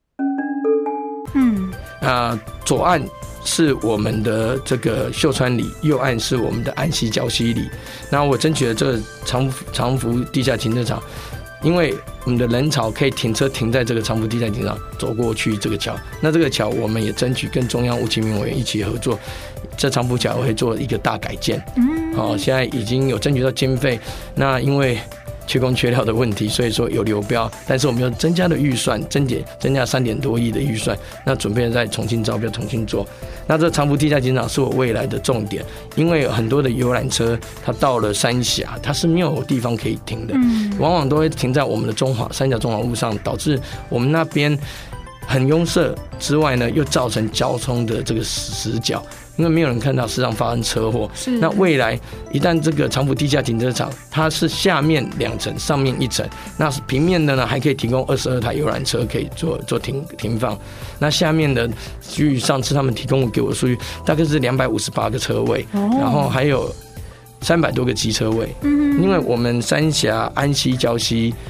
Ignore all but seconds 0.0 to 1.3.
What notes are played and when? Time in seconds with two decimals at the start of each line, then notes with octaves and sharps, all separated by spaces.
0.19 C#4
0.38 D4
0.64 A4
0.86 G#5